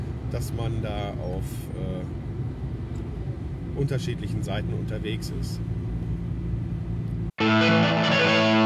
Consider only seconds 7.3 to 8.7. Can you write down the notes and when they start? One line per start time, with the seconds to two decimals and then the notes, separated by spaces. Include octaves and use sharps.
7.40 A2 A4
7.61 B4
7.68 E3
7.83 D5
7.97 A2
8.04 D5
8.11 C#5
8.19 B4
8.24 A2 C#5